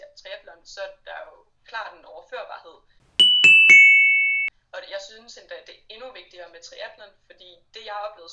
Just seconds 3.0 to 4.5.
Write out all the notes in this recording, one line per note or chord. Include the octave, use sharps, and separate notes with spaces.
F#7
E7
C#7